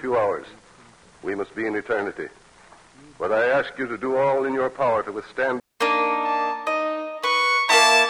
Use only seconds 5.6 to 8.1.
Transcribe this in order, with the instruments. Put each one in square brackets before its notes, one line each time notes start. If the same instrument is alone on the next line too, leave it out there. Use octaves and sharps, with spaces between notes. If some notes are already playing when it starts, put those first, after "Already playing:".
[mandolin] A#3 D4 D#4
[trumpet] A5
[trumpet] D#4 [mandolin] D#5
[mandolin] B4 [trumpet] C#6
[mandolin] A#3 B3 E4 [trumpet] A5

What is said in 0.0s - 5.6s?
few hours, we must be in eternity. But I ask you to do all in your power to withstand